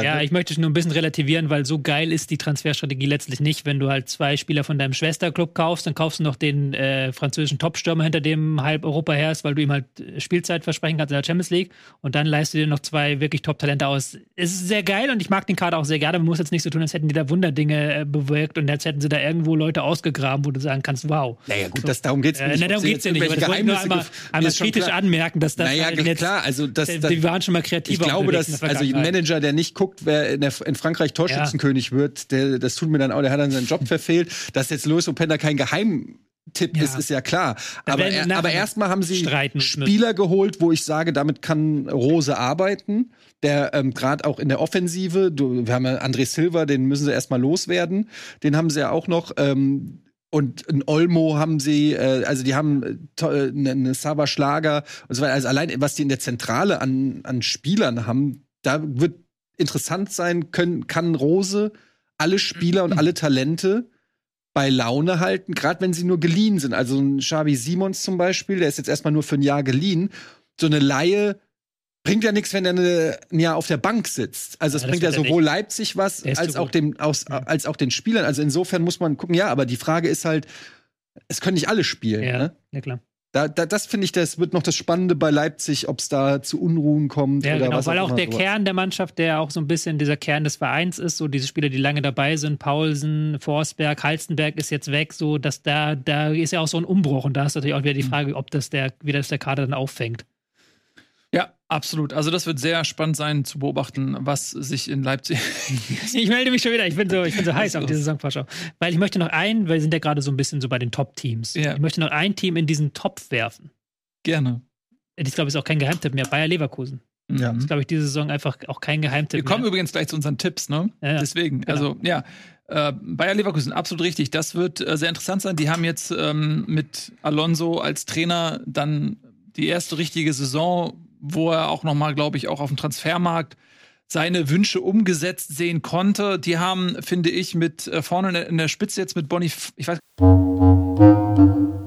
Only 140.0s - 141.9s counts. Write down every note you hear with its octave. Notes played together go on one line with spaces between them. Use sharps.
F#2
F#2
G#2
G2